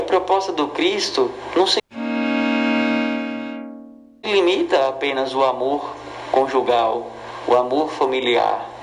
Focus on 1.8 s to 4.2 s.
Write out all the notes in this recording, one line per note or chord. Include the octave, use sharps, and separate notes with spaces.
A#3 C#4 D#4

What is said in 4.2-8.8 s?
limita apenas o amor conjugal, o amor familiar,